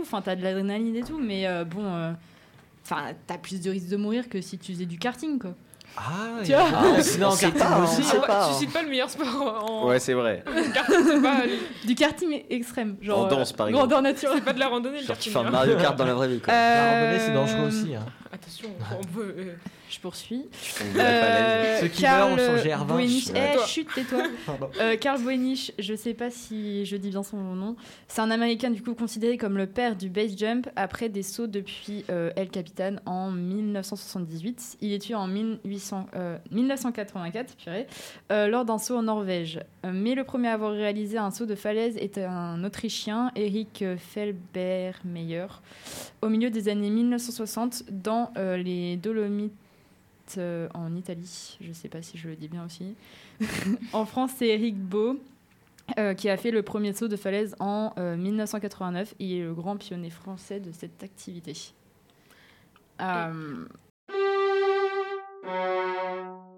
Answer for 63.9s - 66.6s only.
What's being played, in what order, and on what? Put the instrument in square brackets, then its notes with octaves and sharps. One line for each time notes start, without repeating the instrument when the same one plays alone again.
[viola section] G4
F#3